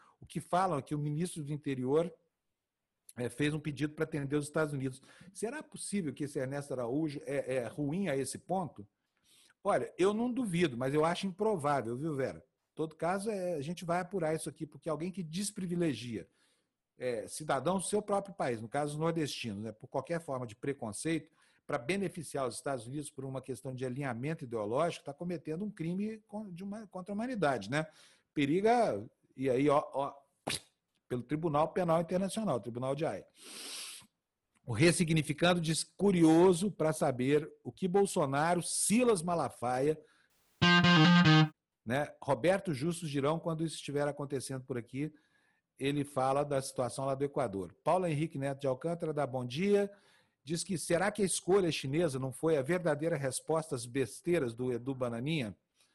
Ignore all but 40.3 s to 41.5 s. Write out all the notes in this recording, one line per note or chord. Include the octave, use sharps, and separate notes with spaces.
F3
F3
D#3
F3
D#3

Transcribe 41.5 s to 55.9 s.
né, Roberto Justus dirão quando isso estiver acontecendo por aqui. Ele fala da situação lá do Equador. Paulo Henrique Neto de Alcântara dá bom dia. Diz que será que a escolha chinesa não foi a verdadeira resposta às besteiras do Edu Bananinha?